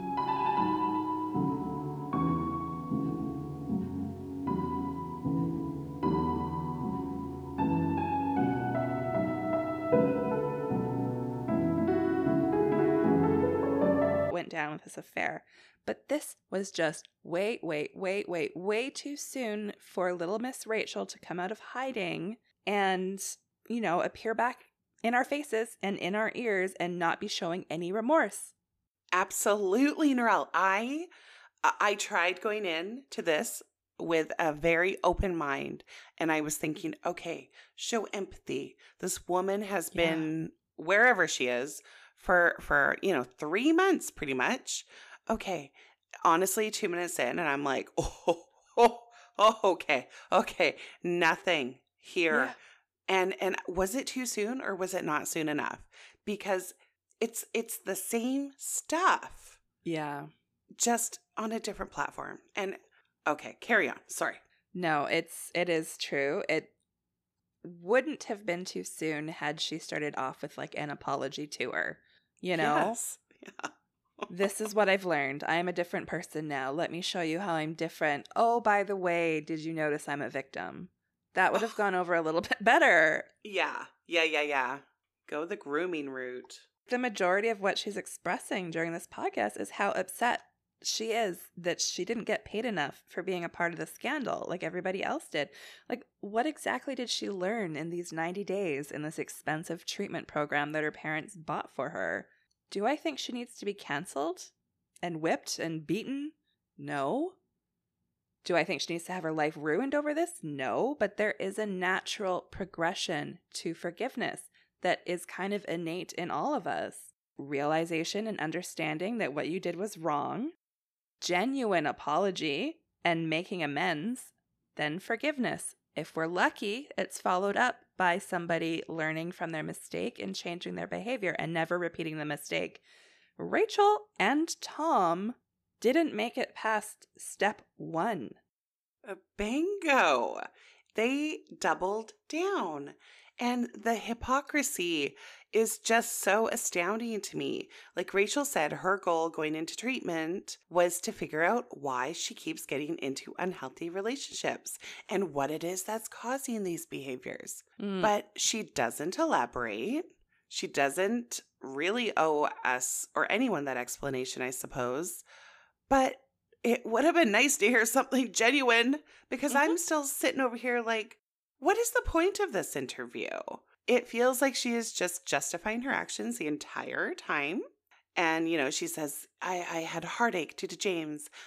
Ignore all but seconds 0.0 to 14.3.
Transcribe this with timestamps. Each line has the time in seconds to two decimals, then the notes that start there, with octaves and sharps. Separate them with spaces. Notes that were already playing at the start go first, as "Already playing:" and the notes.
Already playing: C#2 F#3 G#5
0.17 B5
0.28 A5
0.36 G#5
0.46 A5
0.57 G#2 F#3 B5
1.34 D2 C#3 F#3
2.13 E2 C#3 E3 C#6
2.91 D2 C#3 E3
3.69 F#2 C#3 F#3
4.46 E2 C#3 F#3 B5
5.24 D2 C#3 E3
6.03 E2 D3 F#3 B5
6.80 C#2 C#3 F#3
7.58 F#2 E3 A5
7.97 G#5
8.36 C#2 B2 F#3 F#5
8.75 E5
9.14 G#2 F#3 E5
9.53 E5
9.92 D2 C#3 F#3 B4
10.31 A4
10.70 C#2 B2 F#3
11.48 F#2 E3 E4
11.78 E4
11.87 F#4
12.25 D2 C#3 F#3 E4
12.53 G#4
12.72 E4
12.79 F#4
13.04 F#2 C#3 E3 G#4
13.23 A4
13.43 B4
13.63 C#5
13.81 F#2 D3 F#3 D5
14.02 E5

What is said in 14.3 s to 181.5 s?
went down with this affair. But this was just wait, wait, wait, wait, way too soon for little Miss Rachel to come out of hiding and, you know, appear back in our faces and in our ears and not be showing any remorse. Absolutely, Narelle. I I tried going in to this with a very open mind and I was thinking, okay, show empathy. This woman has Yeah. been wherever she is for for, you know, 3 months pretty much. Okay. Honestly, 2 minutes in and I'm like, "Oh, oh, oh okay. Okay. Nothing here." Yeah. And and was it too soon or was it not soon enough? Because it's it's the same stuff Yeah. just on a different platform. And okay, carry on. Sorry. No, it's it is true. It wouldn't have been too soon had she started off with like an apology to her. You know, Yes. Yeah. this is what I've learned. I am a different person now. Let me show you how I'm different. Oh, by the way, did you notice I'm a victim? That would have oh. gone over a little bit better. Yeah. Yeah, yeah, yeah. Go the grooming route. The majority of what she's expressing during this podcast is how upset she is that she didn't get paid enough for being a part of the scandal like everybody else did. Like, what exactly did she learn in these 90 days in this expensive treatment program that her parents bought for her? Do I think she needs to be canceled and whipped and beaten? No. Do I think she needs to have her life ruined over this? No, but there is a natural progression to forgiveness that is kind of innate in all of us. Realization and understanding that what you did was wrong, genuine apology and making amends, then forgiveness. If we're lucky, it's followed up by somebody learning from their mistake and changing their behavior and never repeating the mistake. Rachel and Tom didn't make it past step one. Uh, Bingo. They doubled down. And the hypocrisy is just so astounding to me. Like Rachel said, her goal going into treatment was to figure out why she keeps getting into unhealthy relationships and what it is that's causing these behaviors. Mm, But she doesn't elaborate. She doesn't really owe us or anyone that explanation, I suppose. But it would have been nice to hear something genuine because I'm still sitting over here like, what is the point of this interview? It feels like she is just justifying her actions the entire time. And, you know, she says, I, I had heartache due to James.